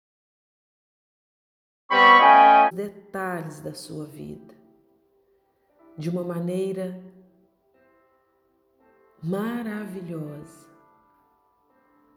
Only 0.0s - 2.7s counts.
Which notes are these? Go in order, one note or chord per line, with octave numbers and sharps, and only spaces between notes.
G3 B3 C4 B5 C#6
A3 C#4 F4 D#5 G5 G#5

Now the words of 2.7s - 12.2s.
detalhes da sua vida, de uma maneira maravilhosa.